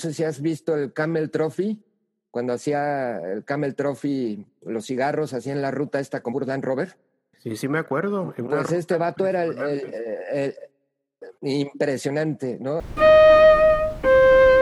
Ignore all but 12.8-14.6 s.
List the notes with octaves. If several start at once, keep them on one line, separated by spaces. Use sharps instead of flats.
D#5
C5